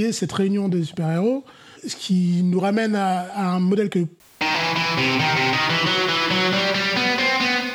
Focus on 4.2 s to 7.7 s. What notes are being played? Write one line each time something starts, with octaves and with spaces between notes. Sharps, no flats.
D#3
E3
E3
C3
D#3
C3
D#3
E3
F#3
E3
F#3
G3
G3
B3
C4
B3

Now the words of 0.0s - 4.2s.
est cette réunion des super-héros, ce qui nous ramène à, à un modèle que